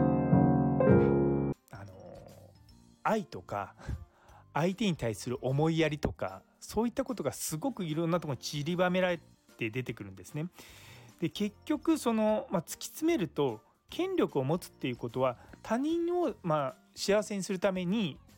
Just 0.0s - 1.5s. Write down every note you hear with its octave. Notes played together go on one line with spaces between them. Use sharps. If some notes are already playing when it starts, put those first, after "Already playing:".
Already playing: D#2 C#3 F#3 C5
D#2 C#3 F#3
C5
C#2 C#3 F3 G#3 A#4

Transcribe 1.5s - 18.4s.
あの愛とか相手に対する思いやりとかそういったことがすごくいろんなところに散りばめられて出てくるんですね。で結局その、まあ、突き詰めると権力を持つっていうことは他人をまあ幸せにするために